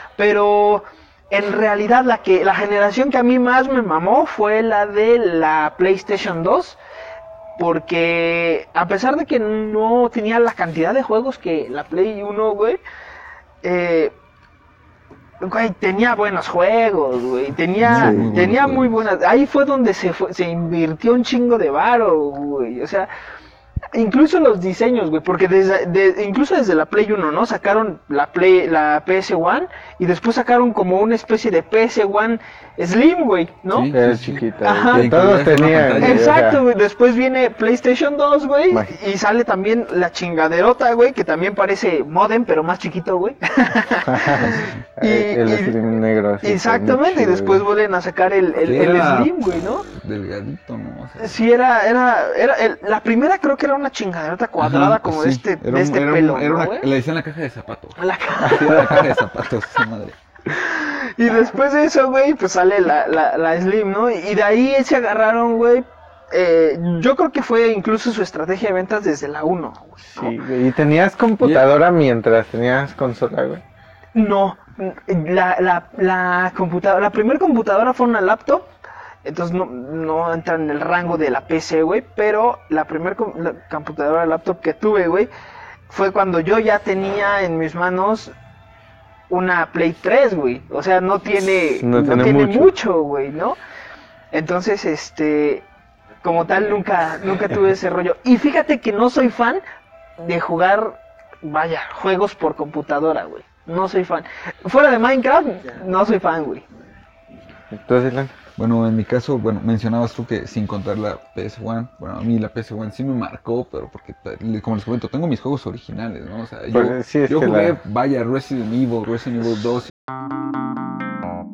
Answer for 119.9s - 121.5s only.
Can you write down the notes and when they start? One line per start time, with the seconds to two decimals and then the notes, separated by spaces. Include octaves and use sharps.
120.08 C3
120.20 C#4
120.30 C3 D#4
120.43 C#4
120.54 C3 A#3
120.77 C3 F#3
121.00 G#3 C4
121.23 F2